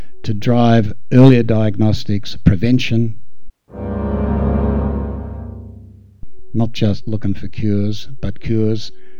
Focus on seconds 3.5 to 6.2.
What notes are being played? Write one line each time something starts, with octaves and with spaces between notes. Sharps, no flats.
F1 C#2 G2 C3 F3 A#3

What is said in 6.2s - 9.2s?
not just looking for cures, but cures,